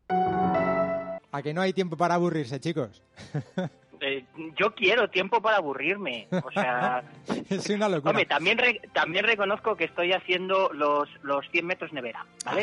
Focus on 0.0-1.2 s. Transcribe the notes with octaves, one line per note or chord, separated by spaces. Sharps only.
F#3 F#5
E2
F#5
F#1
E5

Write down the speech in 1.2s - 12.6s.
A que no hay tiempo para aburrirse, chicos. Eh, yo quiero tiempo para aburrirme. O sea, es una locura. hombre, también, re- también reconozco que estoy haciendo los, los 100 metros nevera, ¿vale?